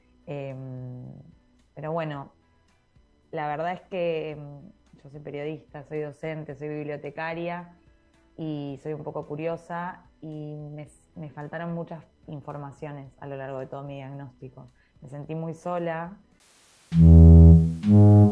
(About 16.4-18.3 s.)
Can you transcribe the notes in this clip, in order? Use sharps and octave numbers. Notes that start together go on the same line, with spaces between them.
E2
G#2